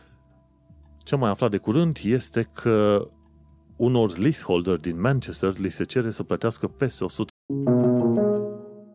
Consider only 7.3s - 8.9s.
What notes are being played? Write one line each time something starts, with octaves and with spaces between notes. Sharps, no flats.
C#3
B2
B2
A#2
G#3